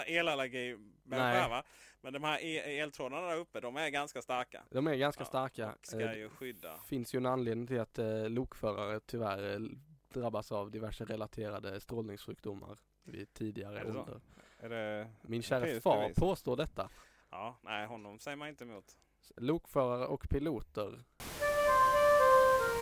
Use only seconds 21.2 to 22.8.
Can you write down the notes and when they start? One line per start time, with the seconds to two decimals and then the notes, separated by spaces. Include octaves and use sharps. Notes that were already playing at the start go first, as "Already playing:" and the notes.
21.41 D5
21.57 D5
21.67 C5
21.94 D5
22.20 C5
22.60 A#4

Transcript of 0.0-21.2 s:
här elallergi va? Men de här e- eltrådarna där uppe, de är ganska starka. De är ganska Ja, starka. ska ju skydda. finns ju en anledning till att lokförare tyvärr drabbas av diverse relaterade strålningssjukdomar vid tidigare Är ålder. Det, Min kära far påstår detta. ja, nej honom säger man inte emot. Lokförare och piloter